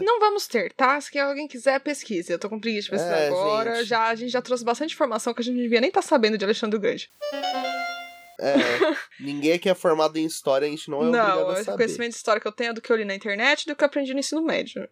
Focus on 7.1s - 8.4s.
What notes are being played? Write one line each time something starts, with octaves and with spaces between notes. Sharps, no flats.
D5
C#4
F#5
C4
F5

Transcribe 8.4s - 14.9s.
É. ninguém aqui é formado em história, a gente não é obrigado não, a esse saber. conhecimento de história que eu tenho é do que eu li na internet do que eu aprendi no ensino médio.